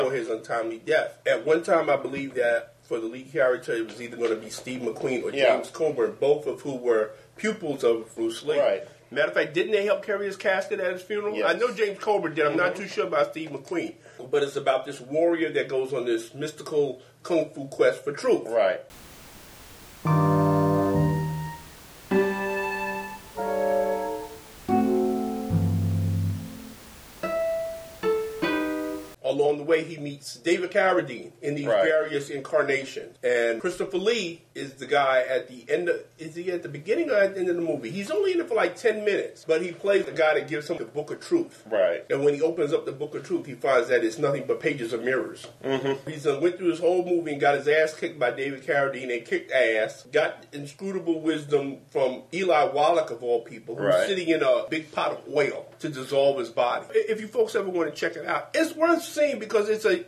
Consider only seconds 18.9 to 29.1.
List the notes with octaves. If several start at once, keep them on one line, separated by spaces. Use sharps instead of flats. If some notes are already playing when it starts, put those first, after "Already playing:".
G2 D#3 D#4 F4 A5 D6
D#2 A#5
G3 A5
G3 D#4 A4 C#5 F5 A#5
A3 C4 F#4
G2 E3 F3
E5
A4 A5
D#4 G4 B4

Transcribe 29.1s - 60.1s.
Along the way, he meets David Carradine in these Right. various incarnations. And Christopher Lee is the guy at the end of, is he at the beginning or at the end of the movie? He's only in it for like 10 minutes, but he plays the guy that gives him the book of truth. Right. And when he opens up the book of truth, he finds that it's nothing but pages of mirrors. Mm-hmm. He's done went through his whole movie and got his ass kicked by David Carradine and kicked ass. Got inscrutable wisdom from Eli Wallach of all people, who's Right. sitting in a big pot of oil to dissolve his body. If you folks ever want to check it out, it's worth seeing because it's an